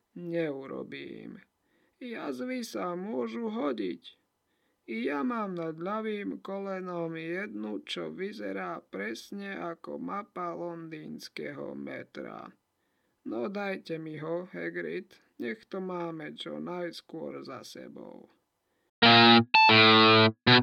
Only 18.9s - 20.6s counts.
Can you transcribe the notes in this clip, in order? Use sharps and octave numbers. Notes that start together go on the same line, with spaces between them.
A#2 A#3
A5
A2
B2